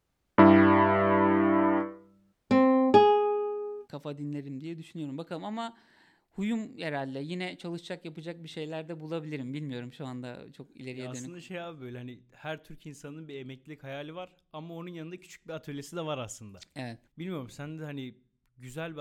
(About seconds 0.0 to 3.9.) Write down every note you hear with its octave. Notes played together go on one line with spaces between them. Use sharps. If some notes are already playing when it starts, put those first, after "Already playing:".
G2 G3 E4
C4
G#4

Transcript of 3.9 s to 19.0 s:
kafa dinlerim diye düşünüyorum. Bakalım ama huyum herhalde. Yine çalışacak yapacak bir şeyler de bulabilirim. Bilmiyorum şu anda çok ileriye ya dönük. Aslında şey abi böyle hani her Türk insanının bir emeklilik hayali var ama onun yanında küçük bir atölyesi de var aslında. Evet. Bilmiyorum sen de hani güzel bir